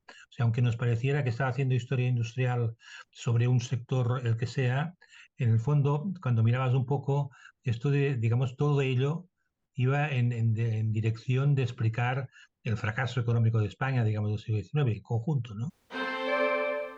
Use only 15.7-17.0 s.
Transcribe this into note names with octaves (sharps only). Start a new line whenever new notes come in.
C4 A4 C5
D5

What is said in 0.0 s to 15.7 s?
O sea, aunque nos pareciera que estaba haciendo historia industrial sobre un sector, el que sea, en el fondo, cuando mirabas un poco, esto de, digamos, todo ello iba en, dirección de explicar el fracaso económico de España, digamos, del siglo XIX, en conjunto, ¿no?